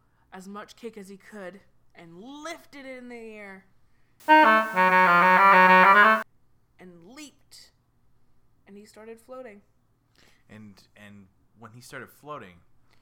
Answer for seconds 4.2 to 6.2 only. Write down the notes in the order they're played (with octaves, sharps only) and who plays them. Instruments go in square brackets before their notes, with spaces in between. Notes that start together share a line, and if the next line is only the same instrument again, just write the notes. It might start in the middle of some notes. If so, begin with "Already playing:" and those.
[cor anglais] D#4
A3
F#3
F#3
F3
F#3
G3
F#3
F#3
G3
G#3
A3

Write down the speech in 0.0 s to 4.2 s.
as much cake as he could and lifted it in the air